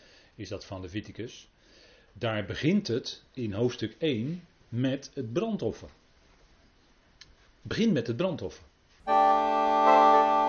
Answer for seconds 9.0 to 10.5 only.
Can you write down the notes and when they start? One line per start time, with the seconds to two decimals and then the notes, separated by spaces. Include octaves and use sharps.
9.07 A3 D4 G4 D5 G5
9.86 C5 E5
10.13 A4 D5